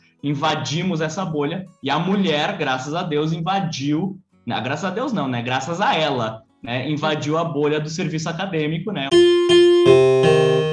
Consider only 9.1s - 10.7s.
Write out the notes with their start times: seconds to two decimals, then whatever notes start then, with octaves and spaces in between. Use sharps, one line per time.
9.12 F4
9.49 F4
9.86 C3
10.23 D#3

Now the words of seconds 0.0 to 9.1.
invadimos essa bolha e a mulher, graças a Deus, invadiu, não, graças a Deus não, né? Graças a ela, né? Invadiu a bolha do serviço acadêmico, né?